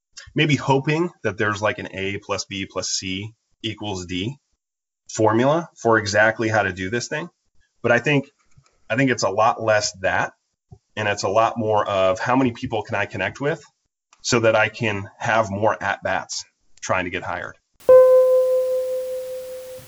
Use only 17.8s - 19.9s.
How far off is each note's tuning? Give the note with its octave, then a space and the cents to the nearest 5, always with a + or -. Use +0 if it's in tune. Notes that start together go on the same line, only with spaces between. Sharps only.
C5 -35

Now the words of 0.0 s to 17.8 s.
maybe hoping that there's like an A plus B plus C equals D formula for exactly how to do this thing. But I think I think it's a lot less that and it's a lot more of how many people can I connect with so that I can have more at bats trying to get hired.